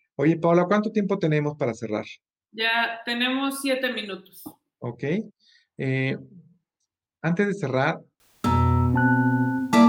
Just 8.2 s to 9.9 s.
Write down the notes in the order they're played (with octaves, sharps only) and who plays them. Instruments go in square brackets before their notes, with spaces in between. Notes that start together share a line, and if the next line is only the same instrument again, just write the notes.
[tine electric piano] F2 A#5 E6 [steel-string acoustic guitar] B2
[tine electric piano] C4 A5 F#6
[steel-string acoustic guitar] A#3 E4 D5 [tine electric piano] A5 D6 B6